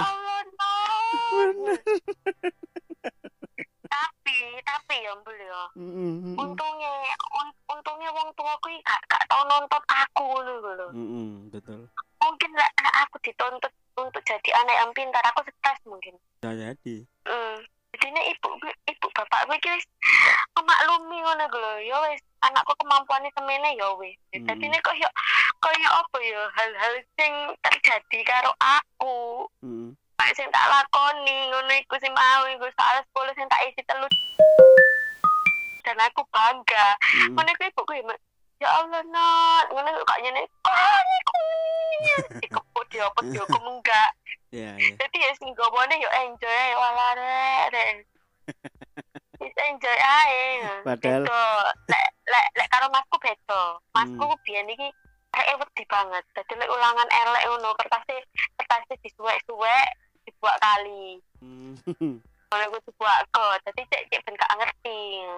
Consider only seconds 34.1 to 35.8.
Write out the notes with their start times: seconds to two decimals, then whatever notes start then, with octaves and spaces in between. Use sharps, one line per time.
34.11 F#7
34.39 D#5
34.59 C5
34.77 A6
35.24 D#6
35.46 D7